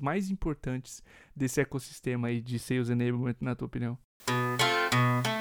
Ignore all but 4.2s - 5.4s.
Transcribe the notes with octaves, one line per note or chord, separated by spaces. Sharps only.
B2
A3 C4 F4
B2
A3